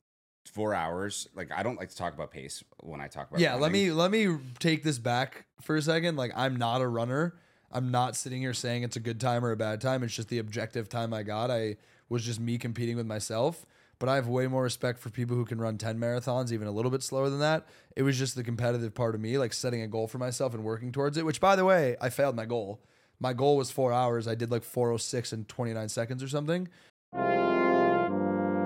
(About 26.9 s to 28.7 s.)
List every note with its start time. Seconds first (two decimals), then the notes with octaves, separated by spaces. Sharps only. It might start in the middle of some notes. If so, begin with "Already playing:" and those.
27.15 C2 C3 F3 G#3 F4
28.07 G2 F3 A#3